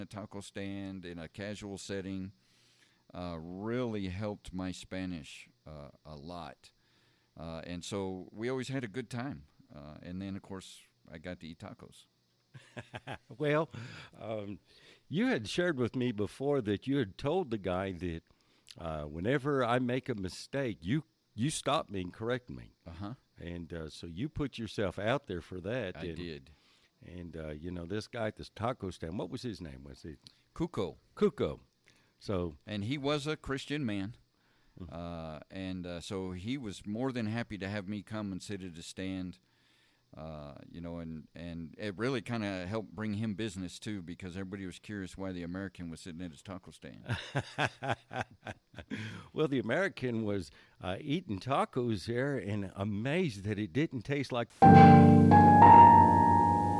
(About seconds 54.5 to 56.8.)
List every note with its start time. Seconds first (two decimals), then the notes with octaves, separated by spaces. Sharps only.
54.62 G2 D3 F3 A#3 G5
55.31 G#5
55.62 A#5
55.66 A5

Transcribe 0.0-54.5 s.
a taco stand in a casual setting, uh, really helped my Spanish uh, a lot. Uh, and so we always had a good time. Uh, and then, of course, I got to eat tacos. well, um, you had shared with me before that you had told the guy that uh, whenever I make a mistake, you you stop me and correct me. Uh-huh. And uh, so you put yourself out there for that. I and, did. And uh, you know this guy at this taco stand. What was his name? Was it Cuco? Cuco. So and he was a Christian man, uh, and uh, so he was more than happy to have me come and sit at a stand. Uh, you know, and and it really kind of helped bring him business too, because everybody was curious why the American was sitting at his taco stand. well, the American was uh, eating tacos there and amazed that it didn't taste like